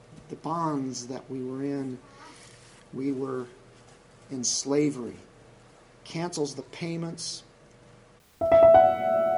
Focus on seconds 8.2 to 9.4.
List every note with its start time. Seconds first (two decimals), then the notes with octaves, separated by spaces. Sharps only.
8.41 E5
8.52 E5
8.63 E5
8.74 F#5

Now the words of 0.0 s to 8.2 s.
the bonds that we were in. We were in slavery. Cancels the payments